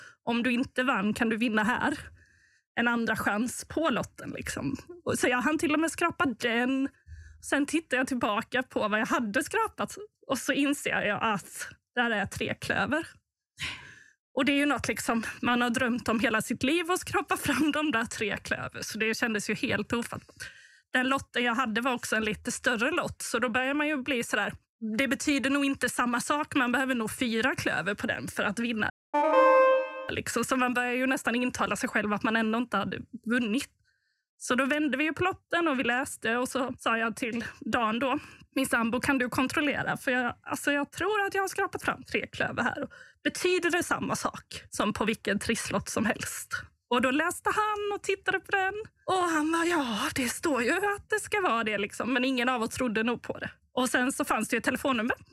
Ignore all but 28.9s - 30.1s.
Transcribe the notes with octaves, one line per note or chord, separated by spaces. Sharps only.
D4
D#4
C5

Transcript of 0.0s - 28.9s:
om du inte vann kan du vinna här. En andra chans på lotten. Liksom. Så jag hann till och med skrapa den. Sen tittar jag tillbaka på vad jag hade skrapat och så inser jag att där är tre klöver. Och det är ju något liksom man har drömt om hela sitt liv att skrapa fram de där tre klöver. Så det kändes ju helt ofattbart. Den lotten jag hade var också en lite större lott, så då börjar man ju bli sådär, det betyder nog inte samma sak. Man behöver nog fyra klöver på den för att vinna.